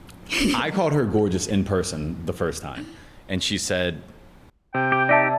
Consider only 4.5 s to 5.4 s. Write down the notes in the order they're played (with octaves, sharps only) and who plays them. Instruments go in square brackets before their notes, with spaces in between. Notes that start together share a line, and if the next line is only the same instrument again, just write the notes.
[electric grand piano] C3 [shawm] G5
[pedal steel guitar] G4
[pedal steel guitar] D#4 G4 [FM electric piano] D5 E5 A5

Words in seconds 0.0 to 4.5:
I called her gorgeous in person the first time, and she said,